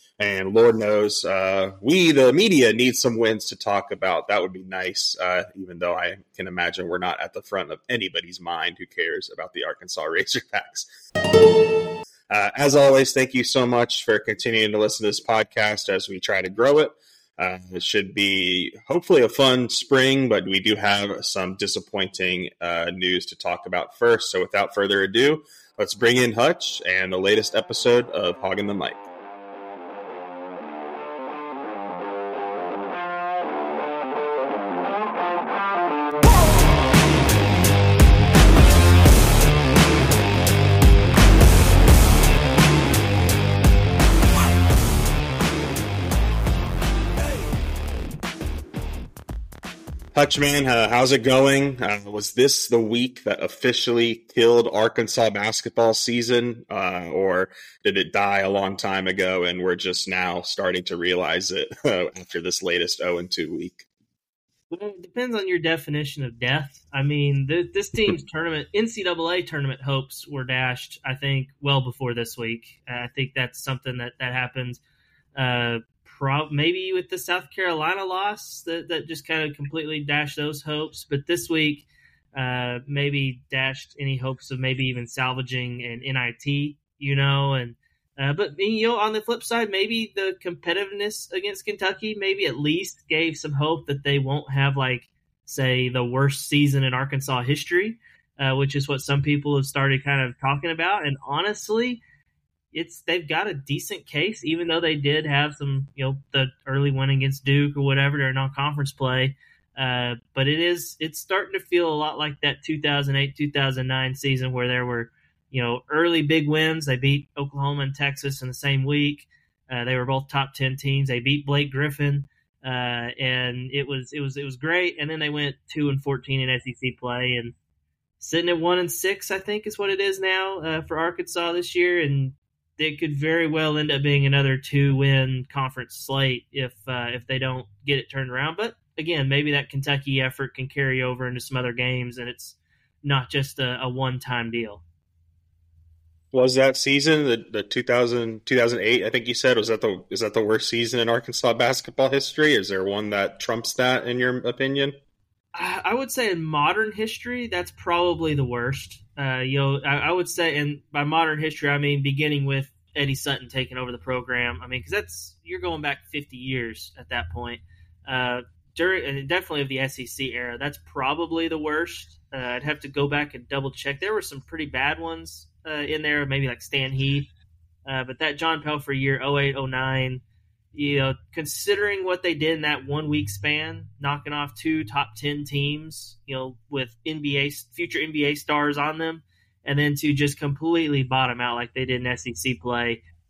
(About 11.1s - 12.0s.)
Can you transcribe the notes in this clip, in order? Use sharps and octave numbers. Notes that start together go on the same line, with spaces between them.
D#5
A#5
A4
A5